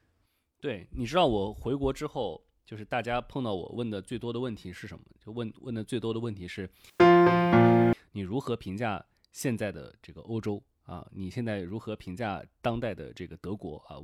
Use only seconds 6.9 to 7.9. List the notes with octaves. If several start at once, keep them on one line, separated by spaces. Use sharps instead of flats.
F3 F4
F3
A#2